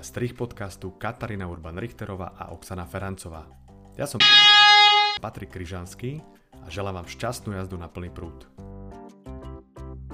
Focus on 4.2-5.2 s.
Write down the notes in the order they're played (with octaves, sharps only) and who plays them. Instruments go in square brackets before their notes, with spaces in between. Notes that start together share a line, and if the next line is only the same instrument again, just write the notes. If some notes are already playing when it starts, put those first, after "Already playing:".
[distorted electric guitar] G#4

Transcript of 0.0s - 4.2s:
strich podcastu Katarína Urban-Richterová a Oksana Ferancová. Ja som